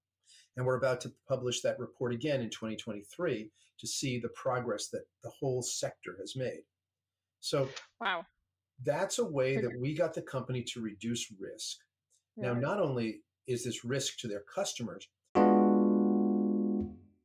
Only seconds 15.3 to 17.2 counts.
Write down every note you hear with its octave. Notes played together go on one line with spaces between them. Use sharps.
G#3 B3 D4 F4 F#4